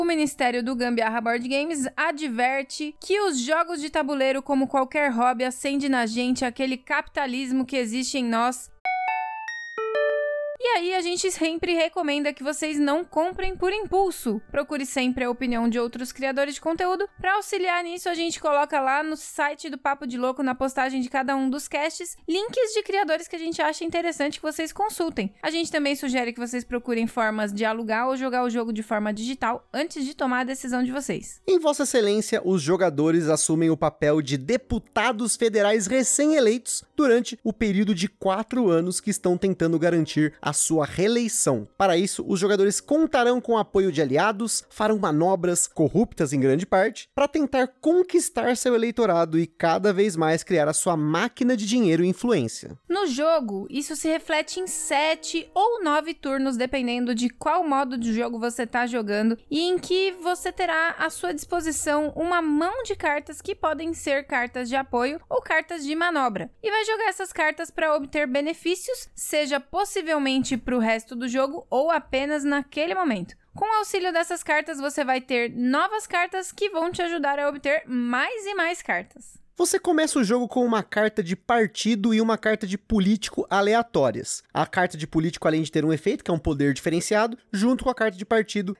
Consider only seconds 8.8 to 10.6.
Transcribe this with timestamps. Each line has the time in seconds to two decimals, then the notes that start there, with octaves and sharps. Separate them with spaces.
8.85 F#5
9.08 A5
9.48 A#6
9.78 A4
9.95 D5
10.10 D5